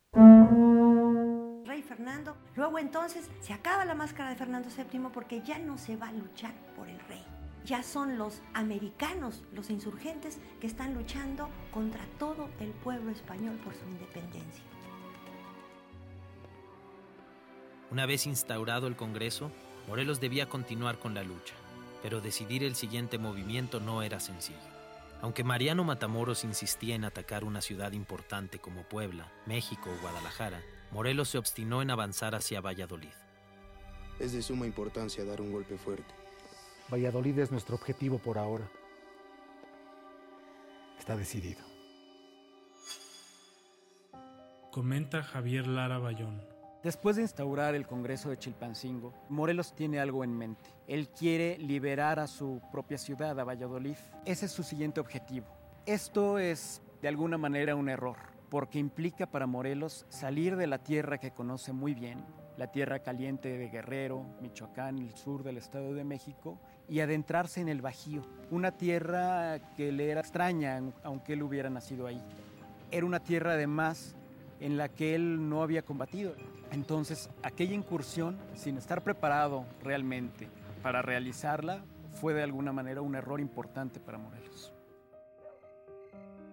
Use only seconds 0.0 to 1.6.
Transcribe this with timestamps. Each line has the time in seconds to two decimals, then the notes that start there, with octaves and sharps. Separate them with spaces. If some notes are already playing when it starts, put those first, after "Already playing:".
0.15 A3
0.47 A#3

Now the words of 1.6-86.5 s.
rey Fernando. Luego entonces se acaba la máscara de Fernando VII porque ya no se va a luchar por el rey. Ya son los americanos, los insurgentes, que están luchando contra todo el pueblo español por su independencia. Una vez instaurado el Congreso, Morelos debía continuar con la lucha, pero decidir el siguiente movimiento no era sencillo. Aunque Mariano Matamoros insistía en atacar una ciudad importante como Puebla, México o Guadalajara, Morelos se obstinó en avanzar hacia Valladolid. Es de suma importancia dar un golpe fuerte. Valladolid es nuestro objetivo por ahora. Está decidido. Comenta Javier Lara Bayón. Después de instaurar el Congreso de Chilpancingo, Morelos tiene algo en mente. Él quiere liberar a su propia ciudad, a Valladolid. Ese es su siguiente objetivo. Esto es, de alguna manera, un error, porque implica para Morelos salir de la tierra que conoce muy bien, la tierra caliente de Guerrero, Michoacán, el sur del Estado de México, y adentrarse en el Bajío, una tierra que le era extraña, aunque él hubiera nacido ahí. Era una tierra además en la que él no había combatido. Entonces, aquella incursión, sin estar preparado realmente para realizarla, fue de alguna manera un error importante para Morelos.